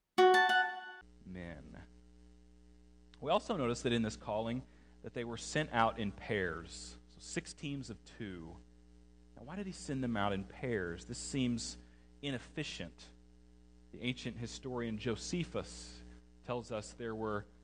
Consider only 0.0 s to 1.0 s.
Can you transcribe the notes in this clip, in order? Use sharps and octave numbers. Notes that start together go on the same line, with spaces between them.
F#4
A5
F#5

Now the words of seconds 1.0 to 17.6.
men. We also notice that in this calling that they were sent out in pairs. So six teams of two. Now why did he send them out in pairs? This seems inefficient. The ancient historian Josephus tells us there were